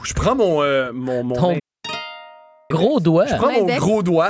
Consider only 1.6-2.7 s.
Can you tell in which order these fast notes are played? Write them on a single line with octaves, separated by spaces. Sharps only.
A#5 D#5 F5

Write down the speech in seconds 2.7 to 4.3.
gros doigt. Je prends mon gros doigt.